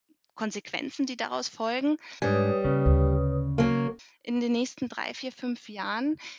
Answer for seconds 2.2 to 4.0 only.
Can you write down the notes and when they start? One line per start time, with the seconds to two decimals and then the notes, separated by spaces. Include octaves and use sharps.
2.22 G#2 G3 D4 B4 C#5 G#5 D#6
2.64 C#3 A#3
2.86 D2
3.58 F#3 A#3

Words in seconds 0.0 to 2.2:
Konsequenzen, die daraus folgen